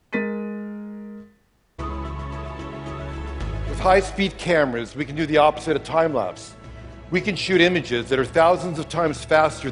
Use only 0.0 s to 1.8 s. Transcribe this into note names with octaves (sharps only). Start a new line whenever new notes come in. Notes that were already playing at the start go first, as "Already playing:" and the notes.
G#3 A#4 A6 B6 D#7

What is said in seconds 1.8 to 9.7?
High speed cameras, we can do the opposite of time lapse. We can shoot images that are thousands of times faster